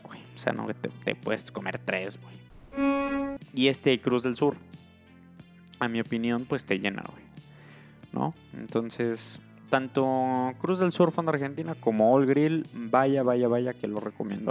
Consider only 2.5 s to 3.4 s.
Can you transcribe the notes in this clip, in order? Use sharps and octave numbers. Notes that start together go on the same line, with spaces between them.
C#4